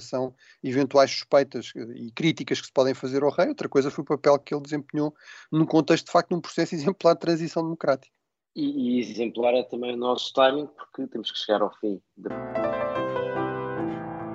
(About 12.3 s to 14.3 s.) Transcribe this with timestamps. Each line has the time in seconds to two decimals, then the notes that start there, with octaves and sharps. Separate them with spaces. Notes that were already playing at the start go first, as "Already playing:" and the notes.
Already playing: C2 B2 A3 C4 E5
12.55 C2 B2 A3 C4 E5
12.64 D5
12.73 C5
12.81 D5
12.95 C2 C3 G3 C5
13.16 B4
13.35 C2 C3 G3 G4
13.76 B1 A2 E3
14.19 A2